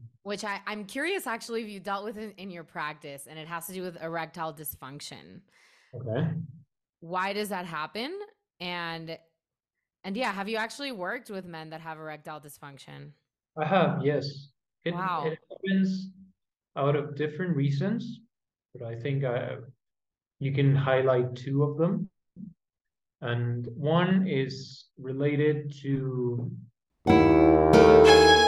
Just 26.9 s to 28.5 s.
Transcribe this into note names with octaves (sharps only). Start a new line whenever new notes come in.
D#2 E4 F#5
A3 E4 A#4
G#5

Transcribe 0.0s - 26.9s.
which I, I'm curious actually if you dealt with it in your practice, and it has to do with erectile dysfunction. Okay. Why does that happen? And and yeah, have you actually worked with men that have erectile dysfunction? I have, yes. It, Wow. it happens out of different reasons, but I think I, you can highlight two of them. And one is related to